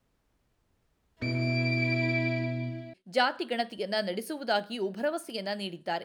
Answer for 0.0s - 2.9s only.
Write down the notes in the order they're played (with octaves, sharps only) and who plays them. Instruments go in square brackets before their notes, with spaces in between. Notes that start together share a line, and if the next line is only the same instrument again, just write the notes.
[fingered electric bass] B2 [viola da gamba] E4 [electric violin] D7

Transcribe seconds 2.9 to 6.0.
ಜಾತಿ ಗಣತಿಯನ್ನ ನಡೆಸುವುದಾಗಿಯೂ ಭರವಸೆಯನ್ನ ನೀಡಿದ್ದಾರೆ.